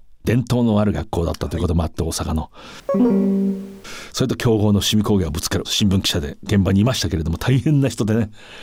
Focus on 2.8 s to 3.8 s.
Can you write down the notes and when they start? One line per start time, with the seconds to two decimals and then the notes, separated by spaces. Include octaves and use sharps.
2.89 C#5
2.94 G3
2.99 B3
3.05 A#4
3.10 G3